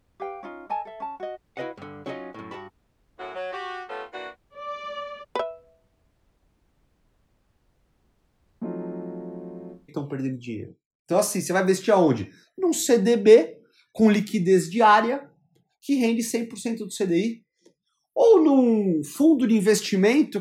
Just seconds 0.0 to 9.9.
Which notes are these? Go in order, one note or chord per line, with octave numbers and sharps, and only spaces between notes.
G4 B4 F5 G5
C#4 D#4 F4
A4 D#5 G#5 A5
A4 E5
C#4 A5
F#4 D#5
E4 F#4 B4 D#5 F5 F#5
G2 D3
F#3 C#4 D#4 F4 A4 D#5
F#2 A2
G2 F#4 A5 B5
F#2 A2 F#4
F#3
F#4 G4
G3 A3 B3 C#4 F4 A4
E3 A#3 D4 F#4
D5
B4 E5
F3 F#3 A3 C4 D#4 F4